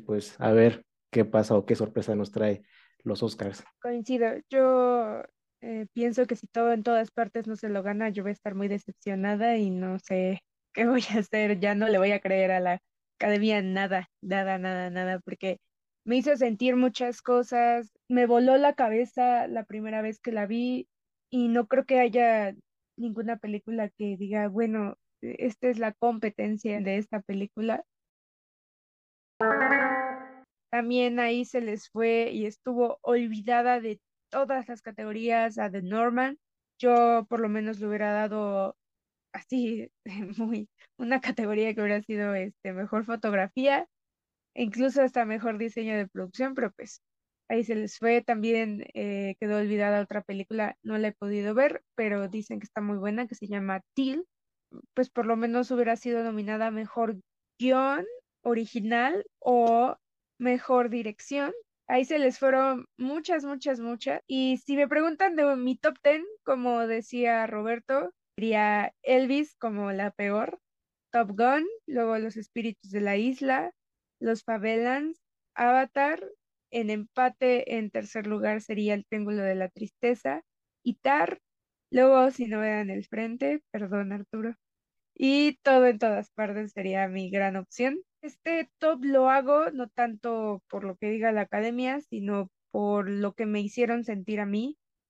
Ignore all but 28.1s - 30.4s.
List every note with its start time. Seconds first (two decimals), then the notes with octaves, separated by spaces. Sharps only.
29.41 A3
29.51 C#4
29.61 C4
29.71 C#4
29.81 C4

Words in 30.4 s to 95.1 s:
También ahí se les fue y estuvo olvidada de todas las categorías a The Norman. Yo por lo menos le hubiera dado así muy una categoría que hubiera sido este mejor fotografía, incluso hasta mejor diseño de producción, pero pues ahí se les fue. También eh, quedó olvidada otra película, no la he podido ver, pero dicen que está muy buena, que se llama Till. Pues por lo menos hubiera sido nominada mejor guion original o mejor dirección. Ahí se les fueron muchas, muchas, muchas. Y si me preguntan de mi top ten, como decía Roberto, diría Elvis como la peor, Top Gun, luego Los Espíritus de la Isla, Los Favelans, Avatar, en empate en tercer lugar sería El Triángulo de la Tristeza y Tar, luego si no vean el frente, perdón Arturo, y todo en todas partes sería mi gran opción. Este top lo hago no tanto por lo que diga la academia, sino por lo que me hicieron sentir a mí.